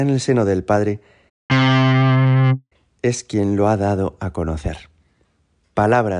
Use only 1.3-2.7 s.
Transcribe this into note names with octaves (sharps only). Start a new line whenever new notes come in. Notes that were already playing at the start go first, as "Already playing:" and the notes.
C3